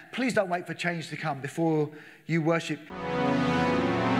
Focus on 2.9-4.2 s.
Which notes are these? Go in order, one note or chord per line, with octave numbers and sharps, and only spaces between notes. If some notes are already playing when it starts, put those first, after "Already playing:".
Already playing: E2 C#3 F#3 B3
F2 C#3 E3
A#2 F#3 A3 C4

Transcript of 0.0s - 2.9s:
Please don't wait for change to come before you worship.